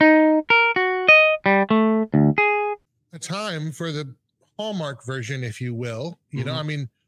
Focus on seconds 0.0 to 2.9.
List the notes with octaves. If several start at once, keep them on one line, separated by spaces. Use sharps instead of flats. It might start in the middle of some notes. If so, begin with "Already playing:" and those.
D#4
A#4
F#4
D#5
G3
A3
D2
G#4